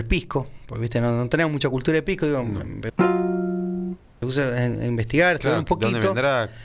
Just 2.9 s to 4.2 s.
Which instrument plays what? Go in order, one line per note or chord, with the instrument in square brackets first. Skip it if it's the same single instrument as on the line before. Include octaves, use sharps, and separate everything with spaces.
[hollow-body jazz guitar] F#3 F4 D#5 F5